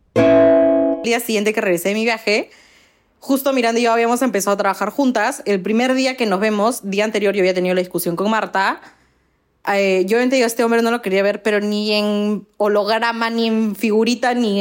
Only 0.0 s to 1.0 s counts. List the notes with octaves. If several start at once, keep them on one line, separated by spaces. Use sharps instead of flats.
C#4 E4 B4 C5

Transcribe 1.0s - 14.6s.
día siguiente que regresé de mi viaje, justo Miranda y yo habíamos empezado a trabajar juntas. El primer día que nos vemos, día anterior yo había tenido la discusión con Marta. Eh, yo obviamente yo a este hombre no lo quería ver, pero ni en holograma, ni en figurita, ni